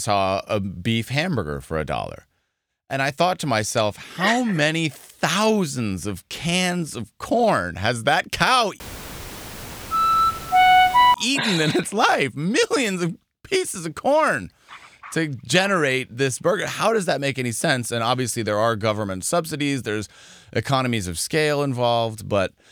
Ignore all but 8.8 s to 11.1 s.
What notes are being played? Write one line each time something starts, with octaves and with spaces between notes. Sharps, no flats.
E6
F#5
B5